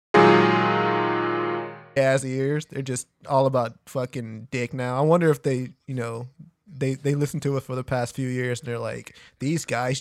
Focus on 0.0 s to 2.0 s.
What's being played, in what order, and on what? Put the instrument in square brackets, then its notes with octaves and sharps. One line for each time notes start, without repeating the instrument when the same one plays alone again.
[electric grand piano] A#2 D#3 F#3 G#3 F4 G#4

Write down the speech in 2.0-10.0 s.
ass ears. They're just all about fucking dick now. I wonder if they, you know, they they listen to us for the past few years, and they're like, these guys